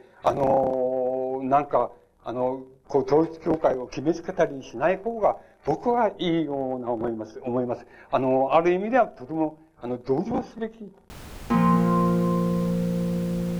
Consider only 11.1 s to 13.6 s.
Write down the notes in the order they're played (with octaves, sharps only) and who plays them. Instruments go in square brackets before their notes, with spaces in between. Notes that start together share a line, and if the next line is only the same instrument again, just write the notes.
[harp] A#2 F3